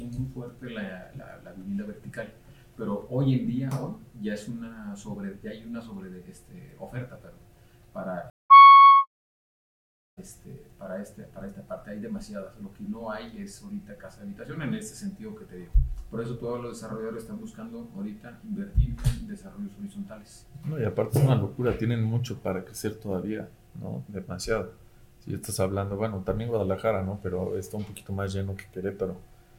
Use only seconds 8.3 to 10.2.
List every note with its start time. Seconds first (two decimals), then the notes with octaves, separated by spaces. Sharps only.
8.50 C#6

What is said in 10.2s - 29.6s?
este para este para esta parte hay demasiadas. Lo que no hay es ahorita casa de habitación en ese sentido que te digo. Por eso todos los desarrolladores están buscando ahorita invertir en desarrollos horizontales. No, y aparte es una locura tienen mucho para crecer todavía no demasiado si estás hablando bueno también Guadalajara no pero está un poquito más lleno que Querétaro